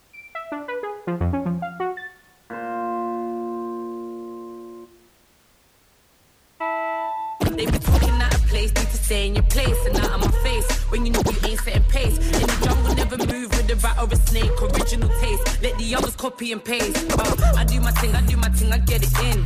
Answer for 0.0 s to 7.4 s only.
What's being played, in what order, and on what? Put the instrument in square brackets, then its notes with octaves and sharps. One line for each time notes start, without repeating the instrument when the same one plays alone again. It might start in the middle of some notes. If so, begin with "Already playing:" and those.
[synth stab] D7
E5
D4
B4
G#4
F3
F2
C#4
F3
F5
F#4
A6
[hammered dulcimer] A#2 C5
[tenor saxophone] E4 [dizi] A5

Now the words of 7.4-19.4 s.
They be talking out of place, need to stay in your place and out of my face. When you know you ain't setting pace. In the jungle, never move with a rat or a snake. Original taste. Let the others copy and paste. Uh, I do my thing, I do my thing, I get it in.